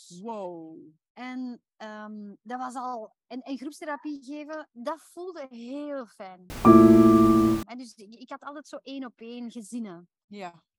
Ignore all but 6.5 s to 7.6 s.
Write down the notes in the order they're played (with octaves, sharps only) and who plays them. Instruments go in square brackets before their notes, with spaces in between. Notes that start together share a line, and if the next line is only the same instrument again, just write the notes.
[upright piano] A#2 A3 E4 D6